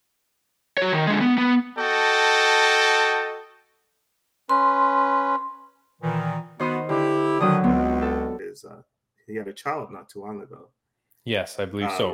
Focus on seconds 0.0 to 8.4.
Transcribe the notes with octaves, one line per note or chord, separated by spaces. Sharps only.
F#4 C#5
D#3
D3 G#3
B3
B3
F#4 A4 D#5 G5 A5
C#4 B4 C6
A#2 D#3 E3
D#3 B3 F#4 C5 D#6
D3 E4 G4
D3 D#3 F3 F#3 D#6
C#2 B3 C4
A4